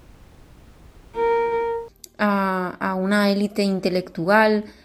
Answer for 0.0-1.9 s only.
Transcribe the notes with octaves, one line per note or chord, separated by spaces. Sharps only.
A#4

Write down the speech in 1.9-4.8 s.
a, una élite intelectual,